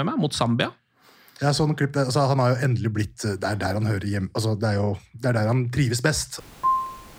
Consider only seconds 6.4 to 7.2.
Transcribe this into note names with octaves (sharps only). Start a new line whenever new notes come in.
C6